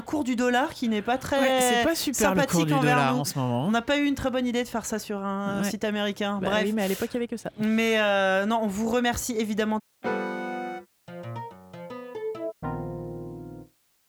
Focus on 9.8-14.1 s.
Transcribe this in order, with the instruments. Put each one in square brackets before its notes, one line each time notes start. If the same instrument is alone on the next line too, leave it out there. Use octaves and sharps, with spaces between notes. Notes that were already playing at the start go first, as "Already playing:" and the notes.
[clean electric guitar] F3 [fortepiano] G3 A4 B4 [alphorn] B3 [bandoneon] F#5
[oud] F3
A#2
A#4
F#2
F3
B3
A4
E4
[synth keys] A#1 D#3 B3 C4 F4 A#4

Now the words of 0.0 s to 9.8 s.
cours du dollar qui n'est pas très Ouais, pas super le sympathique cours du envers dollar nous. en ce moment. On pas eu une très bonne idée de faire ça sur un Ouais. site américain. Bah Bref. oui, mais à l'époque il y avait que ça. Mais euh, non, on vous remercie évidemment